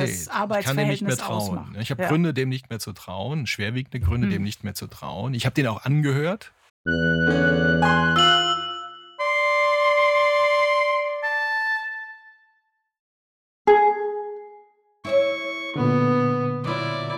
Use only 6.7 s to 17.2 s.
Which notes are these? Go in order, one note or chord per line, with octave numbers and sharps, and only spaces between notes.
E2 F#6
D3 C#4
G#5 C6
F4 E6 F#7
D5 C6
A5
G#4
E4 C#5 E5 C#6
A#2 D3 B3
F#3 E4 F4 D5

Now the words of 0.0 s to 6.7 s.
die das ich kann dem nicht mehr Arbeitsverhältnis trauen. ausmacht. Ich habe Ja. Gründe, dem nicht mehr zu trauen, schwerwiegende Gründe, Hm. dem nicht mehr zu trauen. Ich habe den auch angehört.